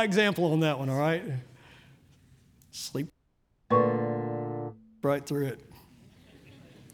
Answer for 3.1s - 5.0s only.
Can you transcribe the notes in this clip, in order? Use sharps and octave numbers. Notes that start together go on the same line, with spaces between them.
A#2 D3 A3 B4 C#6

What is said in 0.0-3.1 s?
example on that one, all right? Sleep